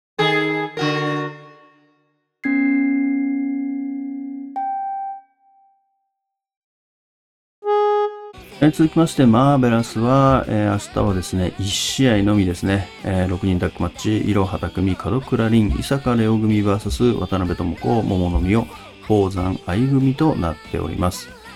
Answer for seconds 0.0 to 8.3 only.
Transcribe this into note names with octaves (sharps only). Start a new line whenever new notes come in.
D#3 G#4 A4
D3 F#4 A#4
B3 C#4 G#6 C7
G5
G#4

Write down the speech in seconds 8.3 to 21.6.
え、続きまして、マーベラスは、えー、明日はですね、1試合のみですね、えー、6人タッグマッチ、いろはた組、門倉凛、伊坂レオ組 VS 渡辺智子、桃の実を、宝山愛組となっております。